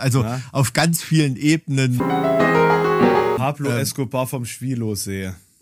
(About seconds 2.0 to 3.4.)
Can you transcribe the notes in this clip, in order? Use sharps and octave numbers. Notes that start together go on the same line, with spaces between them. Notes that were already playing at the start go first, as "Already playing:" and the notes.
Already playing: C#3 E3 G3 C4
F#5
E5
E3 G#3 C4 D#5
A#4
G#4
F#4
A#2 F#3 A#3 G4
G#4